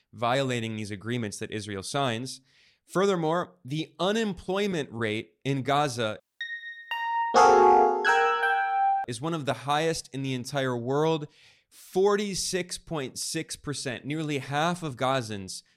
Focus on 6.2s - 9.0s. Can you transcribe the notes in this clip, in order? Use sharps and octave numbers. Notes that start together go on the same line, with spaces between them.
A#6
A#5
A#3 C4 F#4 G#4 A4 F5
A#4 G5 E6 F#6 G#6
G5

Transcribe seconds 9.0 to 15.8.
is one of the highest in the entire world 46.6%, nearly half of Gazans